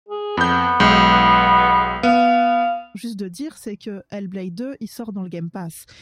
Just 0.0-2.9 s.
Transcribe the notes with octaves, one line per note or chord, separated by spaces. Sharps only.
G#4
F2 B3 G6
B1 G#3 G6
B3 F5